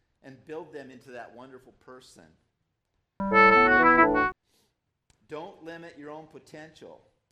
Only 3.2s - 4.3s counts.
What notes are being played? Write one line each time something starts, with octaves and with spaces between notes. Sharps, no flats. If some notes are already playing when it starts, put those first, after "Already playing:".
Already playing: G3
A2 A4
A4
B3
F#4
E3
E4
E4
A2 D4
F#4